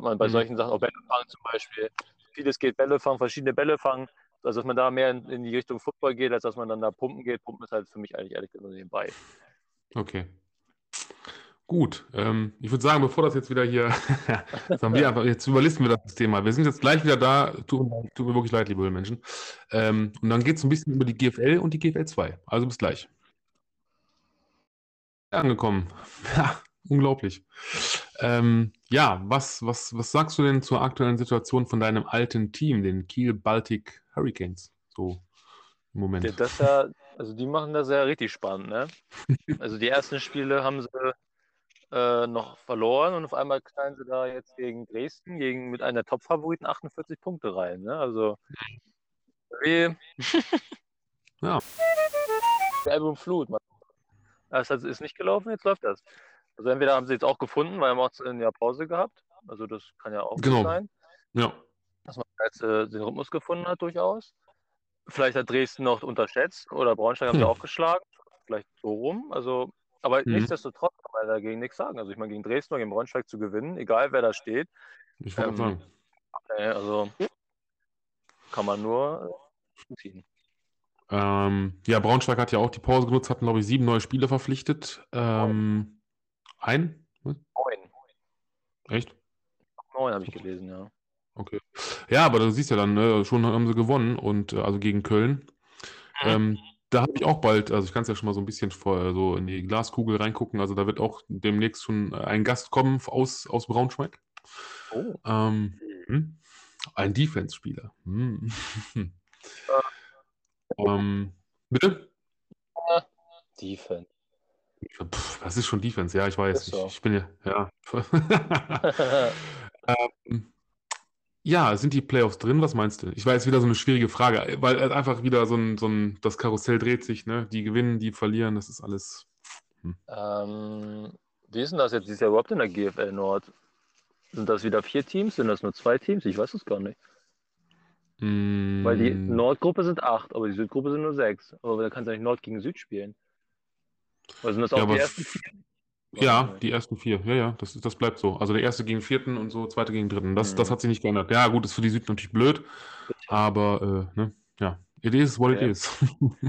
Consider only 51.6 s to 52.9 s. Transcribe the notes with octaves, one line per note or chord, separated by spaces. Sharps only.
E5
D#5
D5
A4
A#5
G5
C#6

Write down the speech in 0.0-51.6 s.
hat man bei Mhm. solchen Sachen auch Bälle fangen zum Beispiel. Vieles geht Bälle fangen, verschiedene Bälle fangen. Also, dass man da mehr in, in die Richtung Football geht, als dass man dann da pumpen geht. Pumpen ist halt für mich eigentlich ehrlich gesagt nebenbei. Okay. Gut, ähm, ich würde sagen, bevor das jetzt wieder hier, wir einfach, jetzt überlisten wir das Thema. Wir sind jetzt gleich wieder da. Tut, mir- tut mir wirklich leid, liebe Menschen. Ähm, und dann geht es ein bisschen über die GFL und die GFL 2. Also bis gleich. Angekommen. Ja, unglaublich. Ähm, ja, was, was, was sagst du denn zur aktuellen Situation von deinem alten Team, den Kiel Baltic Hurricanes? So im Moment. Das ja, also die machen das ja richtig spannend, ne? Also die ersten Spiele haben sie äh, noch verloren und auf einmal knallen sie da jetzt gegen Dresden, gegen mit einer Top-Favoriten 48 Punkte rein, ne? Also wie, Ja,